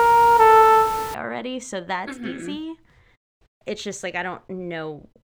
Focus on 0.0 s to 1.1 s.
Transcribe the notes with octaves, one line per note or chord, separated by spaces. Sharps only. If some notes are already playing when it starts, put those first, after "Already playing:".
Already playing: A#4
A4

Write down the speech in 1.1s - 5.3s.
already, so that's Mhm. easy. It's just like I don't know